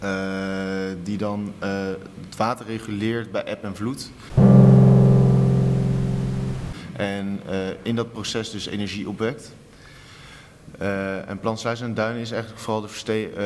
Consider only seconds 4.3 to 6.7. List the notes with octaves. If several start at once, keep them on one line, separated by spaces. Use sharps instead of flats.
C3 F3 G3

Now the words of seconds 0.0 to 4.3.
Die dan het water reguleert bij eb en vloed.